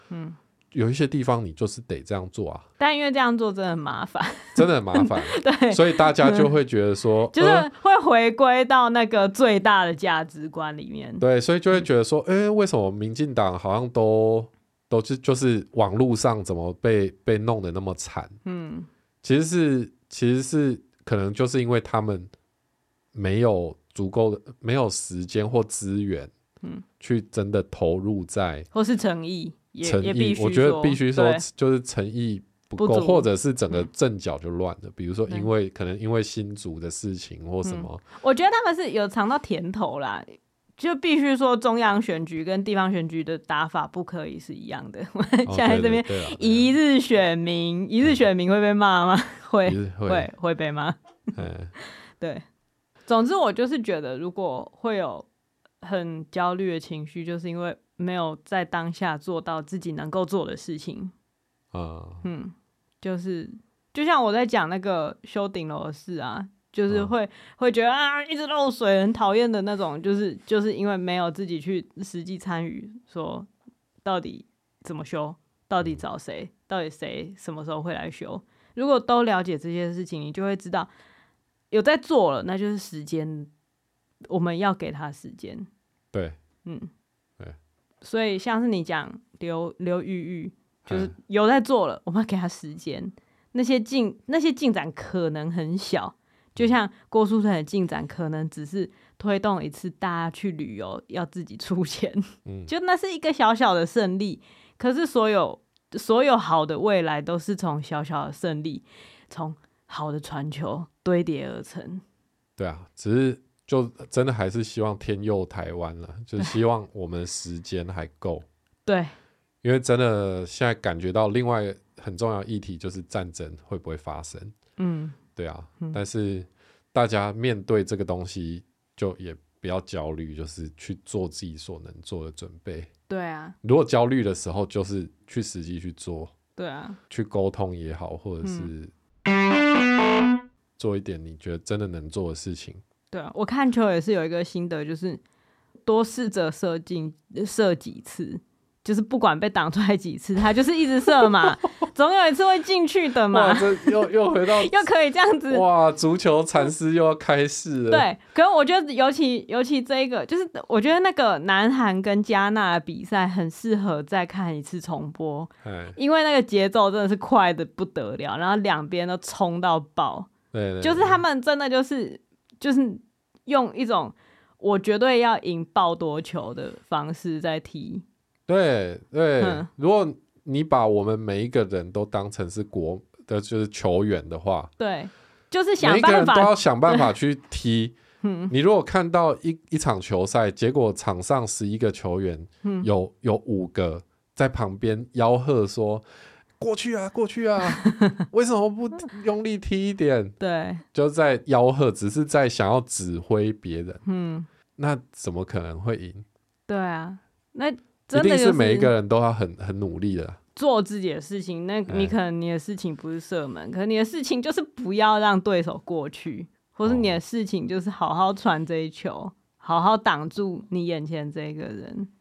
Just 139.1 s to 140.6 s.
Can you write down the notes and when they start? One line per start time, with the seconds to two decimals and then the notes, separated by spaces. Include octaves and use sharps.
139.27 G3
139.51 D4
139.74 B3
139.98 A4